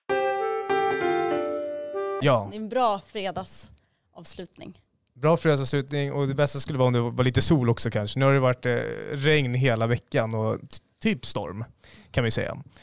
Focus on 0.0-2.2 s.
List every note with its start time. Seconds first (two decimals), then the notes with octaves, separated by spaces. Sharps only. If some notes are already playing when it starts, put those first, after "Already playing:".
0.09 G4 C5
0.39 A4
0.70 G4 A4
0.91 G4
1.01 F4
1.31 D4
1.93 G4